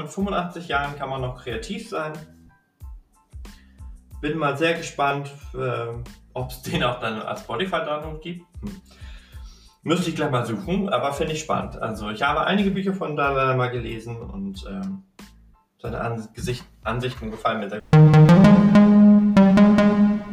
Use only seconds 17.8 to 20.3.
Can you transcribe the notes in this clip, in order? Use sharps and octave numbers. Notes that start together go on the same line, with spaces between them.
D#3
D#3
F3
G3
G#3
G#3
G3
G#3
G#3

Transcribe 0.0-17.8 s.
mit 85 Jahren kann man noch kreativ sein. Bin mal sehr gespannt, äh, ob es den auch dann als Spotify-Download gibt. Hm. Müsste ich gleich mal suchen, aber finde ich spannend. Also ich habe einige Bücher von Dalai Lama gelesen und ähm, seine Ansicht, Ansichten gefallen mir sehr